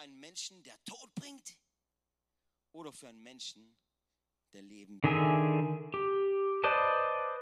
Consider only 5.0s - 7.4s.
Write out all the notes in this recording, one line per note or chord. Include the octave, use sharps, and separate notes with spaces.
D3 D#3 G#4 E5 G#5
G4
B4 C5 D5 D#5 A5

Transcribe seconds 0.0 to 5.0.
einen Menschen, der Tod bringt? Oder für einen Menschen, der Leben